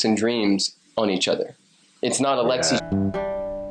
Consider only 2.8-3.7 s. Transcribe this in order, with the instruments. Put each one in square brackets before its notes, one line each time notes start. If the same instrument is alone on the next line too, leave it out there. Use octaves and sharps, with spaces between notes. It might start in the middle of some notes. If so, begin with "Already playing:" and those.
Already playing: [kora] E3 D4
[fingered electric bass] G2
[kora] G3 D4